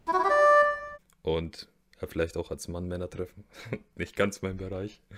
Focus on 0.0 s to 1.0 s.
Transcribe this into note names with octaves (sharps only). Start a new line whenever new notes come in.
E4
F#4
E4
G4
D5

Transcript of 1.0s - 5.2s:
und ja, vielleicht auch als Mann Männer treffen. Nicht ganz mein Bereich,